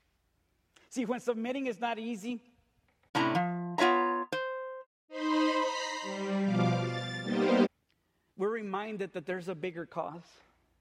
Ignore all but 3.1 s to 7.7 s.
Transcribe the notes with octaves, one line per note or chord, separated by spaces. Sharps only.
A2 C3 C#4 D4 E4 A#5
F3
B3 F4 C#5 E5 A#5
C5
D#4 C5 B5 C6
A#5 B5 B6 C7
G3
B2 F3 F5 D6
A6
G3 A#3 B3 D#4 G4 C5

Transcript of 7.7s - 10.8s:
we're reminded that there's a bigger cause.